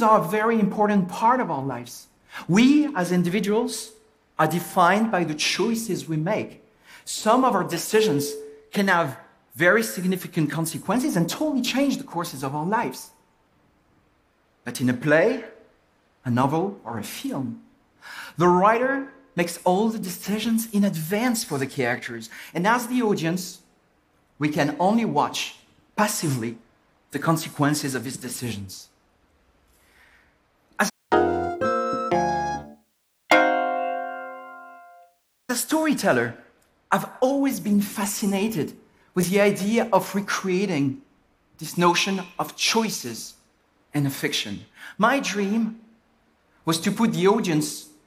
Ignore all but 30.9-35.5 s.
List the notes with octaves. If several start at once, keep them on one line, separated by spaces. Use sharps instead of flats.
F2 B3 D#4 F4 G#4 A#4 F5 F#5
A#3 C5 E6
D2 F3 G#5
C4 D#4 F#4 C5 F5